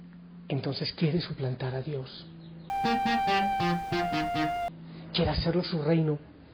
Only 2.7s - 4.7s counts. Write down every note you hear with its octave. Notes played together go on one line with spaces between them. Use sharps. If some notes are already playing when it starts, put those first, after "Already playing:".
Already playing: G5
A#3
A#3
G3
F3
F3 F5
D#3
D#3